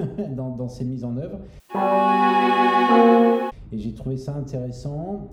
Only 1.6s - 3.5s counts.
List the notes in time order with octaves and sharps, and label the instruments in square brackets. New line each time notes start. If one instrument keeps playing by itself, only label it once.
[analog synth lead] G3 [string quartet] B3 F#4 G#5
[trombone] A#3 [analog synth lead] C4